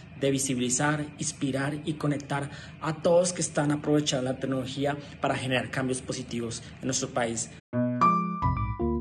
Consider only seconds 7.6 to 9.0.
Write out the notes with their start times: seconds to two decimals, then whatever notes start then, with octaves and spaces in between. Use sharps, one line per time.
7.73 B2
8.01 F3 G#3 D6
8.42 A#1 F2 C3 B5
8.56 A#1 G#2 D6
8.80 D2 A#3 F4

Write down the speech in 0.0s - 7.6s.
de visibilizar, inspirar y conectar a todos que están aprovechando la tecnología para generar cambios positivos en nuestro país.